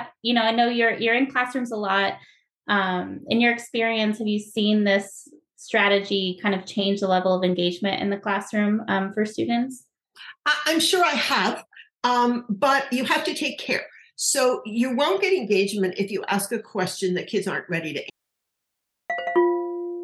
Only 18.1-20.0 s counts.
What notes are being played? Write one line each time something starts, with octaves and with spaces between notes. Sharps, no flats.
F5
C5
F5
F4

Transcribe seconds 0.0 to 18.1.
You know, I know you're you're in classrooms a lot. Um, in your experience, have you seen this strategy kind of change the level of engagement in the classroom um, for students? I'm sure I have, um, but you have to take care. So you won't get engagement if you ask a question that kids aren't ready to